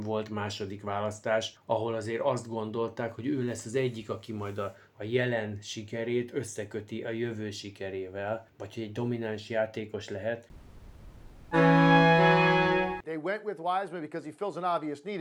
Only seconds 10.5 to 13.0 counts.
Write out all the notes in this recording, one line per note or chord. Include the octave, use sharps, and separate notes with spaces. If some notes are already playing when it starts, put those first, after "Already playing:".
E3 C#4 G#5
F#3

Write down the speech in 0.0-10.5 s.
volt második választás, ahol azért azt gondolták, hogy ő lesz az egyik, aki majd a a jelen sikerét összeköti a jövő sikerével, vagy hogy egy domináns játékos lehet.